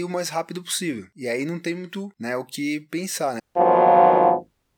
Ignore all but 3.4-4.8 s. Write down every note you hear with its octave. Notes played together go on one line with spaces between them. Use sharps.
G#1 D#2 F3 F#3 B3 F4